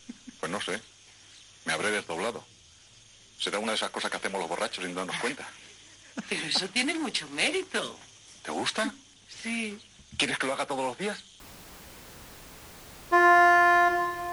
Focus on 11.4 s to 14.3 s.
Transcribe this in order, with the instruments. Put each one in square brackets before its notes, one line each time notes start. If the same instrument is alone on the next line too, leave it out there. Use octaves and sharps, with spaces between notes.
[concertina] F4